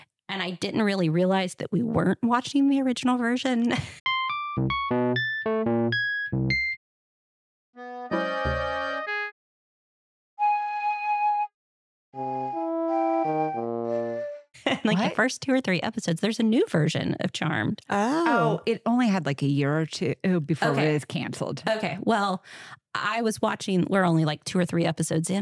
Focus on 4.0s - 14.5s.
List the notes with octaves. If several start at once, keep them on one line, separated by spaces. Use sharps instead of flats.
C6
D6
C2
C#6
B2
A6
A3
A#2
G#6
C2
C7
B3
F#3 G#3 C#4 E4 C5 D5 D#5 G6
D2 C3
G#4
G#5
C3 G#5
E4
G5
D#3
A#2
D5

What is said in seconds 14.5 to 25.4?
like the first two or three episodes, there's a new version of Charmed. oh. Oh, it only had like a year or two oh, before Okay. it was canceled. Okay. Well, I was watching, we're only like two or three episodes in.